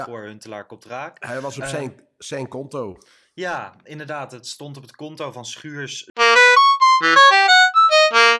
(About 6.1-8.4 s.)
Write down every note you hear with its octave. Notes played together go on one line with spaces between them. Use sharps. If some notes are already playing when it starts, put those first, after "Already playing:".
A#3
B4
C#6
C6
E3
C#5
G4
F#5
E6
D#5
A#3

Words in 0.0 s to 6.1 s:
voor Huntelaar komt raak. Hij was op zijn, zijn konto. Ja, inderdaad. Het stond op het konto van Schuurs.